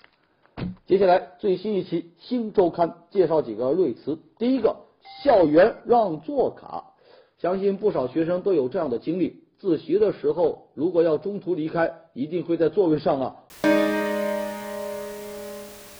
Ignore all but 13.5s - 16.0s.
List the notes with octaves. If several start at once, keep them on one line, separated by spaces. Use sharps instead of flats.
G#3 D#4 D5 G6